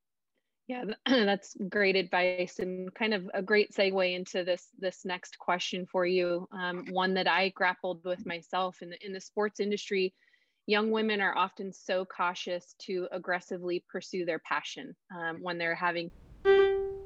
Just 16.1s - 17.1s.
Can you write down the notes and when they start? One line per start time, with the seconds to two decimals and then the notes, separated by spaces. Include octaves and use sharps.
16.46 G4